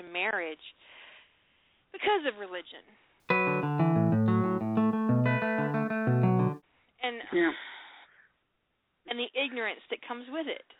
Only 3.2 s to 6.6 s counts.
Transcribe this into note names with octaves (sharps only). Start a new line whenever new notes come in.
F#3 B4
D3
D3
E3
A2
A2
F#3
A2
A2
A3
A3
B2
A3 B4
A3
D3
A3
A3
B2
F#3
D3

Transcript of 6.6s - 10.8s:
and Yeah. and the ignorance that comes with it.